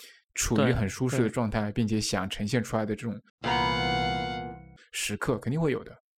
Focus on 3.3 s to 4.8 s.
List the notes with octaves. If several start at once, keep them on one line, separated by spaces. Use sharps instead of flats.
C2 A#2 E3 B3 F5 F#5 A#5